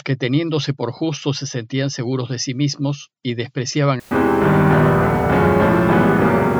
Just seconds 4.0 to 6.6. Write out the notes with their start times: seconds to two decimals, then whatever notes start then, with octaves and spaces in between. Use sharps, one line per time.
4.11 E2 C3 E3 G#3 C4
4.41 G#1 G2 D#3 G3
4.70 A#1 A#2 G3 B3
5.00 F1 D#2 D3
5.30 F#2 C#3 F3 G#3 C#4
5.60 B1 A2 F3 A3
5.89 A1 G#2 E3 G3 B3
6.19 F1 E2 C#3 F#3 A#3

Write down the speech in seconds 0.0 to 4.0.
que teniéndose por justos se sentían seguros de sí mismos y despreciaban